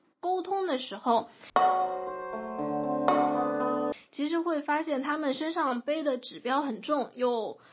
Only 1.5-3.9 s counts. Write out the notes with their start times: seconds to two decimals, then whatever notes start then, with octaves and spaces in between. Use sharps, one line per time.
1.56 F#3 F#4
1.81 C5
2.07 C5
2.33 A3
2.58 D3
2.83 C4
3.08 D4 F#4
3.34 B3
3.60 B3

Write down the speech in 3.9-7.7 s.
其实会发现他们身上背的指标很重，有